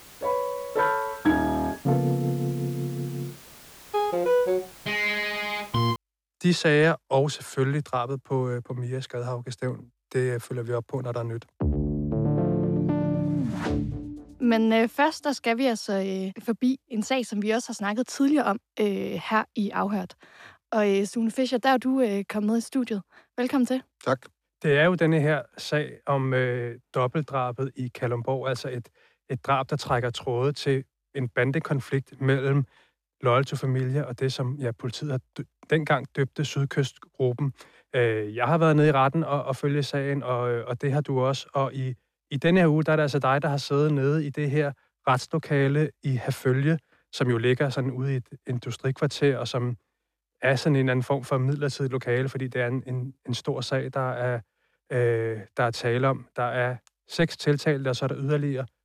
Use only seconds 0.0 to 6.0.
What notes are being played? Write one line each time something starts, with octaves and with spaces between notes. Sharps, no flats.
B4 C#5 B5
A4 C#5 A5 B5 F6 G6
D#1 D#4 G#6
C#3 F3 A#3 B3 F4 A4
G#4
F3
B4
F#3
G#3
A#2 C6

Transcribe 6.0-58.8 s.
de sager, og selvfølgelig drabet på, øh, på Mia Skadhauke Stævn, det følger vi op på, når der er nyt. Men øh, først, der skal vi altså øh, forbi en sag, som vi også har snakket tidligere om øh, her i Afhørt. Og øh, Sune Fischer, der er du øh, kommet med i studiet. Velkommen til. Tak. Det er jo denne her sag om øh, dobbeltdrabet i Kalumborg, altså et, et drab, der trækker tråde til en bandekonflikt mellem Loyal to Familie og det, som ja, politiet har dengang døbte Sydkystgruppen. Øh, jeg har været nede i retten og, og følge sagen, og, og det har du også. Og i, i denne her uge, der er det altså dig, der har siddet nede i det her retslokale i Herfølge, som jo ligger sådan ude i et industrikvarter, og som er sådan en anden form for midlertidig lokale, fordi det er en, en, en stor sag, der er, øh, der er tale om. Der er seks tiltalte, og så er der yderligere